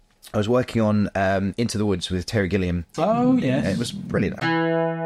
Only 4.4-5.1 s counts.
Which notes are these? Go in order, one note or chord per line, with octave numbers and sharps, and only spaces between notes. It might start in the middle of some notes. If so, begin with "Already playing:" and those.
E3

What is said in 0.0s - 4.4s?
I was working on um, Into the Woods with Terry Gilliam. Oh yes, it was brilliant.